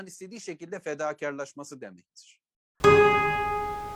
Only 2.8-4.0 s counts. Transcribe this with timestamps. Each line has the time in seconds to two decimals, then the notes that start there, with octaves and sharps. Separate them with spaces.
2.84 G#4